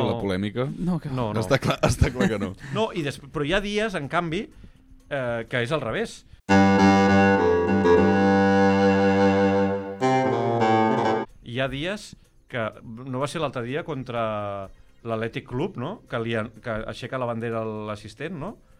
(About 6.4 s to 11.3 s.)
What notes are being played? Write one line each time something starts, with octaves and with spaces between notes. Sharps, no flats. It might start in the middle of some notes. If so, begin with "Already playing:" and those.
G2
G2
G2
F2
G2
F2
G2
C3
A2
A#2
A2
C3
A#2
A2